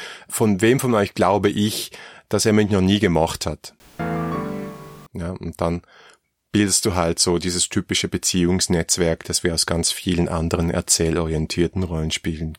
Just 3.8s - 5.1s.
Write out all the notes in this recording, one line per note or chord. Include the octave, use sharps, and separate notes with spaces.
E2 E3 A3 F5
D6
D3 G3 C#6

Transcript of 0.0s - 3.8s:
von wem von euch glaube ich, dass er mich noch nie gemocht hat?